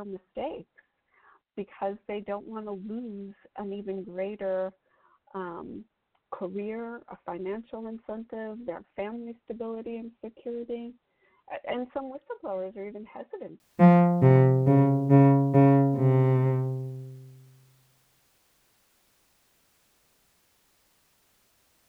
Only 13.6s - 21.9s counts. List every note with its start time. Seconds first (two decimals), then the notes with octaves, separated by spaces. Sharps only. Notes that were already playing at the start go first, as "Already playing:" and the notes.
13.79 F3
14.22 C3
14.67 C#3
15.10 C#3
15.54 C#3
15.97 C3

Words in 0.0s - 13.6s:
mistakes because they don't want to lose an even greater um, career, a financial incentive, their family stability and security. And some whistleblowers are even hesitant